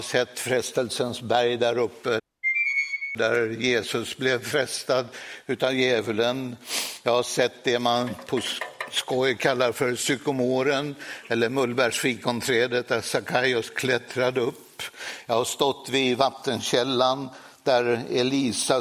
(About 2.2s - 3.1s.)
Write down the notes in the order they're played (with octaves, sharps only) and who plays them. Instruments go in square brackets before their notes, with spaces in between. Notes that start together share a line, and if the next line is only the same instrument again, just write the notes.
[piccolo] C7
D7
C#7
C#7